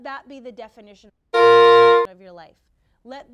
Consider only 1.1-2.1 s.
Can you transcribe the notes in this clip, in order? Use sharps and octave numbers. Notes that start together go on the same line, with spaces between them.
F4 A#4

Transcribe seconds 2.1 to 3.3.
of your life. Let